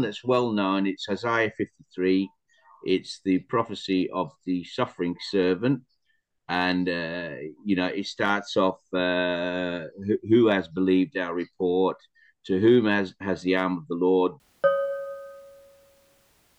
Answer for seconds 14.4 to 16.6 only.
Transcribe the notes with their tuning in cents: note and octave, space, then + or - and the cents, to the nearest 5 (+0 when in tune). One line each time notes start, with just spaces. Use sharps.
C#5 +0 D#6 +0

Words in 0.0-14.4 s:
that's well known. It's Isaiah 53. It's the prophecy of the suffering servant. And, uh, you know, it starts off uh, who, has believed our report? To whom has, has the arm of the Lord